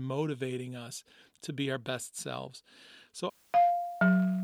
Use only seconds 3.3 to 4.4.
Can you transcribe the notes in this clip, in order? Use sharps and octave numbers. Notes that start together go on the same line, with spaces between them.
F5
F#3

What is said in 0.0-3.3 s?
motivating us to be our best selves. So